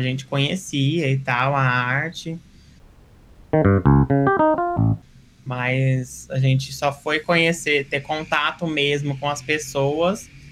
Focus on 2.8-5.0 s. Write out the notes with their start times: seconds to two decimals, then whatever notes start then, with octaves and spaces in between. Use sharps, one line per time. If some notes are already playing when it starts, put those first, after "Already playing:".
3.53 D#3
3.65 G2
3.86 C#2
4.10 C#3
4.27 G4
4.39 D#4
4.58 F4
4.77 A1